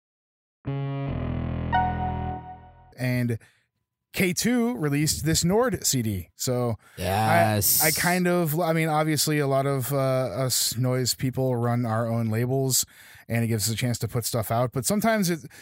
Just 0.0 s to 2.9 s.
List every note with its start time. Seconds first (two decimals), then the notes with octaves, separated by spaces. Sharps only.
0.67 C#3
1.08 E1
1.73 F#5 A#5